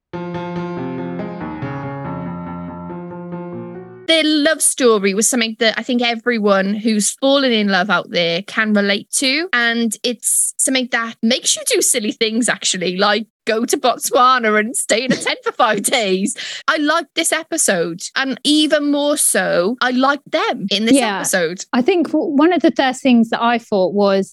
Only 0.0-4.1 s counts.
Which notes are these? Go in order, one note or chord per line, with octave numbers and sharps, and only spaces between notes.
F3
F3
F3
C3
F3
G#3
D#2
C#3
C#3
F2
F2
F2
F2
F3
F3
F3
A#2
F#4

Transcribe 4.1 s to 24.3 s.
their love story was something that I think everyone who's fallen in love out there can relate to. And it's something that makes you do silly things actually, like go to Botswana and stay in a tent for five days. I liked this episode. And even more so, I liked them in this yeah. episode. I think one of the first things that I thought was